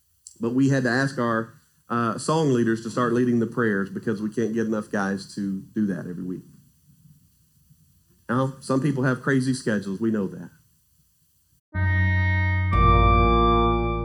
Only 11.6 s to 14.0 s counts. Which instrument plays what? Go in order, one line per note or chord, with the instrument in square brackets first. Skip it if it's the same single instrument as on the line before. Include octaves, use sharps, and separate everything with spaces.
[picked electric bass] F#2 [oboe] D#4
[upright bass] A1 [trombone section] A#2 [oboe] D6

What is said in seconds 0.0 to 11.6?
but we had to ask our uh, song leaders to start leading the prayers because we can't get enough guys to do that every week. Now, some people have crazy schedules. We know that.